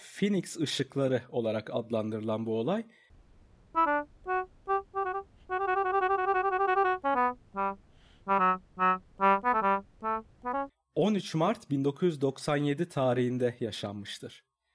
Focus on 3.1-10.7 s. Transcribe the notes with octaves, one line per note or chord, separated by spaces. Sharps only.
E4
D4
F#4
G4
G4
F#4
G4
F#4
G4
F#4
G4
F#4
G4
F#4
G4
F#4
G4
F#4
G4
F#4
G4
F#4
G4
F#4
C#4
B3
G3
G3
F#3
F#3
G3
B3
A3
G3
A3
B3
C#4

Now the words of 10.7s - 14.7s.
13 Mart 1997 tarihinde yaşanmıştır.